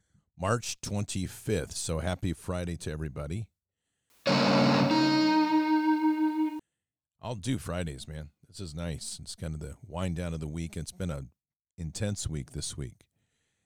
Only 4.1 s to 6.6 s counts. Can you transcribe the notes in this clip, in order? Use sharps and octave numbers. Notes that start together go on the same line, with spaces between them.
C#3 G3 A#3 C#4 D4 C#5
D#4